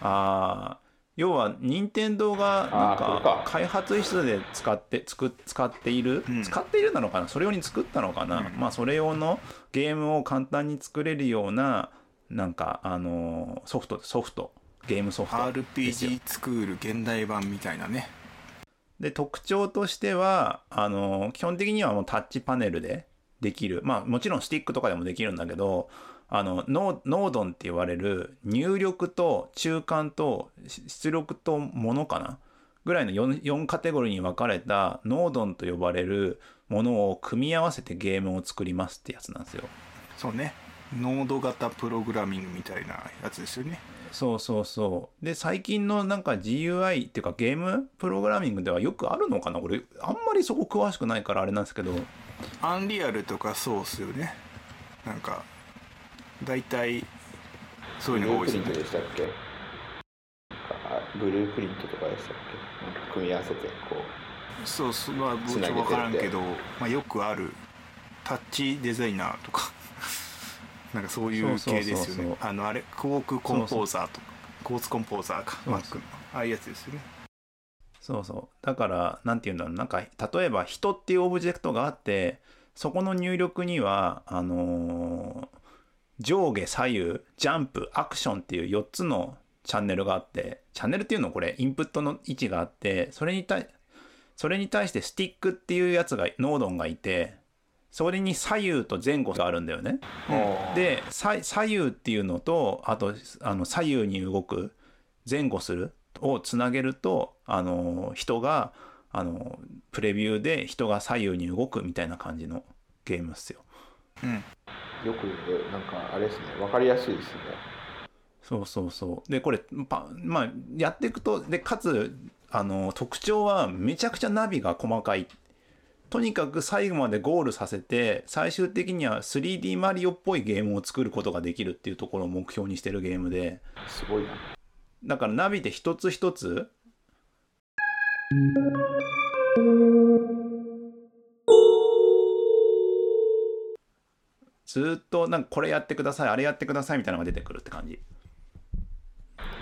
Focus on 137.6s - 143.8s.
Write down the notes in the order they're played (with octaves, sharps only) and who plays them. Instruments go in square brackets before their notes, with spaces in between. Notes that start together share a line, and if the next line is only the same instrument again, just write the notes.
[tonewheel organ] G#5
C#3
C#4
C#5
D6
C5
A#3
[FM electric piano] F#4 A4 A#4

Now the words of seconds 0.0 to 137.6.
ああ、要は、任天堂が、なんか、か。開発室で使って、つく、使っている、うん。使っているなのかな？それ用に作ったのかな、うん。まあ、それ用のゲームを簡単に作れるような、なんか、あのーソフト、ソフト、ゲームソフト。RPG スクール現代版みたいなね。で、特徴としては、あの、基本的にはもうタッチパネルでできる。まあ、もちろんスティックとかでもできるんだけど、あの、ノードンって言われる入力と中間と出力とものかな？ぐらいの 4, 4カテゴリーに分かれたノードンと呼ばれるものを組み合わせてゲームを作りますってやつなんですよ。そうね。ノード型プログラミングみたいなやつですよね。そうそうそう。で、最近のなんか GUI っていうかゲームプログラミングではよくあるのかな？俺、あんまりそこ詳しくないからあれなんですけど、アンリアルとかそうっすよね。なんか大体そういうのが多いですよね。ブループリントでしたっけ？あブループリントとかでしたっけ？組み合わせてこそう。そうまあ僕つなげてって。分からんけど、まあ、よくあるタッチデザイナーとか。なんかそういう系ですよね。あのあれコークコンポーザーとか。コーツコンポーザーか。そうそう Mac の ああいうやつですよね。そうそう。だから、なんて言うんだろう。なんか、例えば人っていうオブジェクトがあって、そこの入力には、あのー 上下左右、ジャンプ、アクションっていう4つのチャンネルがあって、チャンネルっていうのこれ、インプットの位置があって、それに対、それに対してスティックっていうやつが、ノードンがいて、それに左右と前後があるんだよね。う、で、左左右っていうのと、あと、あの、左右に動く、前後するをつなげると、あの、人が、あの、プレビューで人が左右に動くみたいな感じのゲームっすよ。うんよくなんかあれですねわかりやすいですねそうそうそう。で、これ、パまあ、やっていくと、で、かつ、あの、特徴はめちゃくちゃナビが細かい。とにかく最後までゴールさせて、最終的には 3D マリオっぽいゲームを作ることができるっていうところを目標にしてるゲームで、すごいな だからナビで一つ一つ、